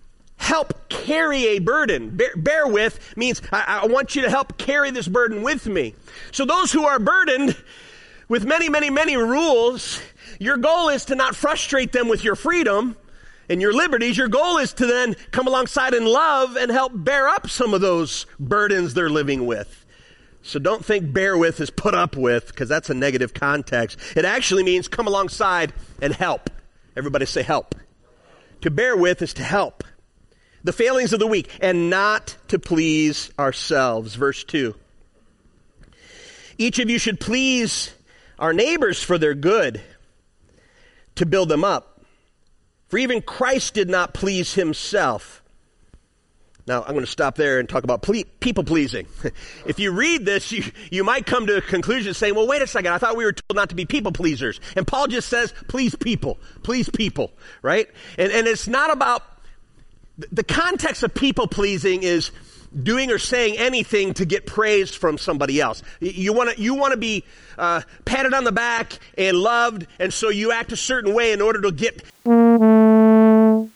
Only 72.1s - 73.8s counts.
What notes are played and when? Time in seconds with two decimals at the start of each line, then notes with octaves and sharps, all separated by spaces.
72.27 A#3
72.60 A3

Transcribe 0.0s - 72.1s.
help carry a burden. Bear, bear with means I, I want you to help carry this burden with me. So those who are burdened with many, many, many rules, your goal is to not frustrate them with your freedom and your liberties. Your goal is to then come alongside and love and help bear up some of those burdens they're living with. So don't think bear with is put up with, because that's a negative context. It actually means come alongside and help. Everybody say help. To bear with is to help the failings of the weak, and not to please ourselves. Verse 2. Each of you should please our neighbors for their good, to build them up. For even Christ did not please himself. Now, I'm going to stop there and talk about ple- people pleasing. if you read this, you, you might come to a conclusion saying, well, wait a second, I thought we were told not to be people pleasers. And Paul just says, please people, please people, right? And, and it's not about the context of people pleasing is doing or saying anything to get praised from somebody else. You want to you want to be uh, patted on the back and loved, and so you act a certain way in order to get.